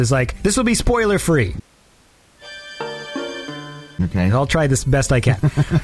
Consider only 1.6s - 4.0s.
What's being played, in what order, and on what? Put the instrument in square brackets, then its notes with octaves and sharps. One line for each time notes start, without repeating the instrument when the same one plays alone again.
[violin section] D5 G6 A6
[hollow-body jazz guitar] D2 A#4 A5
C#4 F4 A#4
D3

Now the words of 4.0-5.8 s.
Okay. I'll try this best I can.